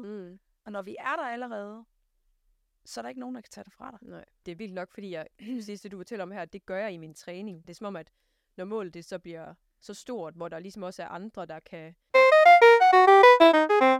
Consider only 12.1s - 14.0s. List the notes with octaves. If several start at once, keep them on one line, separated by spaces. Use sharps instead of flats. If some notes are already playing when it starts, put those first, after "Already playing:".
C5
D#5
F5
A#4
F#5
F#4
G4
B4
E4
D#4
G#4
C4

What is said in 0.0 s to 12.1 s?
Mm. Og når vi er der allerede, så er der ikke nogen, der kan tage det fra dig. Nej, det er vildt nok, fordi jeg, det du fortæller om her, det gør jeg i min træning. Det er som om, at når målet det så bliver så stort, hvor der ligesom også er andre, der kan...